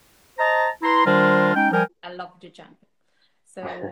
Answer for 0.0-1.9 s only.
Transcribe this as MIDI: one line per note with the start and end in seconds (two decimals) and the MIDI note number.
0.38 0.67 72
0.38 0.67 75
0.38 0.67 81
0.38 0.67 82
0.82 1.02 64
0.82 1.02 71
0.82 1.02 82
0.82 1.02 84
1.05 1.54 51
1.05 1.54 55
1.05 1.54 62
1.05 1.54 65
1.05 1.54 70
1.05 1.54 72
1.55 1.67 56
1.55 1.67 61
1.55 1.67 63
1.55 1.67 79
1.72 1.82 53
1.72 1.82 55
1.72 1.82 70
1.72 1.82 79
1.72 1.82 80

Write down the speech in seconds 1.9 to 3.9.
I love to jump. So